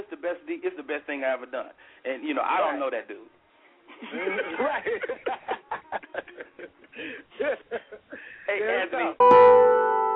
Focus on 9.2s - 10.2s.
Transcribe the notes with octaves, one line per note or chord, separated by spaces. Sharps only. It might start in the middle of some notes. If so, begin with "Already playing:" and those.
Already playing: G4 B4
A4